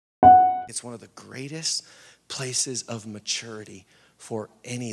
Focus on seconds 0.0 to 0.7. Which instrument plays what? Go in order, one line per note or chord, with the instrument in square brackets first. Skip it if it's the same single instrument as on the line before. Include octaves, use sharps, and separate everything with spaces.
[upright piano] F#5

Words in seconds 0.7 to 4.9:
it's one of the greatest places of maturity for any